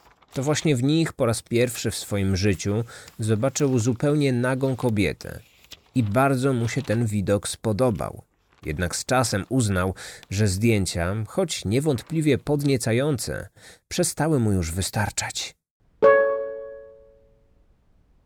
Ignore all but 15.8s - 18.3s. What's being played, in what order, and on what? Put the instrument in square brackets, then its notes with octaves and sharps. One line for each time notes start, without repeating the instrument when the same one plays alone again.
[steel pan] A4 C#5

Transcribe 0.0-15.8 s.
To właśnie w nich po raz pierwszy w swoim życiu zobaczył zupełnie nagą kobietę i bardzo mu się ten widok spodobał. Jednak z czasem uznał, że zdjęcia, choć niewątpliwie podniecające, przestały mu już wystarczać.